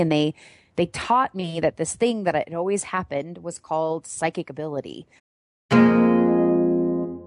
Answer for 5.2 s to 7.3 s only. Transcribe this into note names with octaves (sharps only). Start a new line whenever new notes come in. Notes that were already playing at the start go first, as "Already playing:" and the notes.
F2 G#3 A#3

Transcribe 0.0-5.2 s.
And they, they taught me that this thing that had always happened was called psychic ability.